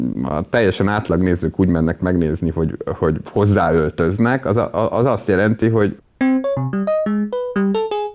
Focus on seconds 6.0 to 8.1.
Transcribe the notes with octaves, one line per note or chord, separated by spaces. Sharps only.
C4
C#5
C3
G3
D#5
G#3
B4
G3
A4
G#4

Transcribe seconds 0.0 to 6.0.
a teljesen átlag nézők úgy mennek megnézni, hogy, hogy hozzáöltöznek, az, az azt jelenti, hogy,